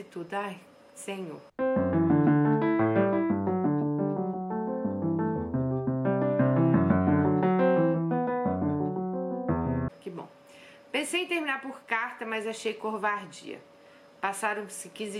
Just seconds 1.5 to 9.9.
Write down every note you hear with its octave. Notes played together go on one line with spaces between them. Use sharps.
C4
F#2
E3
D3
D3
A3
E4
A2
G3
E4
G2
F#3
D3
D3
G3
F#3
F#3
A3
C4
G2
E3
A3
E2
C3
G4
C3
G3
D4
C3
E3
F#2
F#2
D3
F#3
F#3
C4
E3
E3
B3
B3
F#2
D3
F#3
F#3
C4
B3
E2
C3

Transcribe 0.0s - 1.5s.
e tudo. Ai, Senhor,